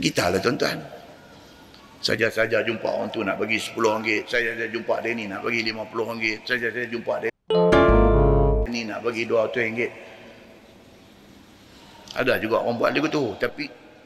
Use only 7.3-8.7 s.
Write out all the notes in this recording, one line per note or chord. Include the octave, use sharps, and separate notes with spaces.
F3 A4 D#5
E1 C#4 E4 F4 D5
G#1 A#3
C#3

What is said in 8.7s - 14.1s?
ni nak bagi 200 ringgit ada juga orang buat lagu tu tapi